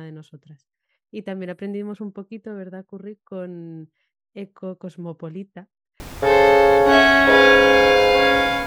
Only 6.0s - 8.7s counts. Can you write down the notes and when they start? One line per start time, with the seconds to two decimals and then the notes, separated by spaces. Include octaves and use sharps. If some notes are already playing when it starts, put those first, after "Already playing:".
6.22 C#3 A4 C5
6.86 C#4 E5 F#5
7.27 G#2 B4 F5
8.13 C#4